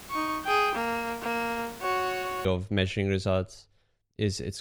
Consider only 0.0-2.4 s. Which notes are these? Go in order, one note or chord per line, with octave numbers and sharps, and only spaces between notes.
D#4 C#6
G#4 G5
A#3
A#3
F#4 C#5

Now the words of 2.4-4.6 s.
of measuring results is it's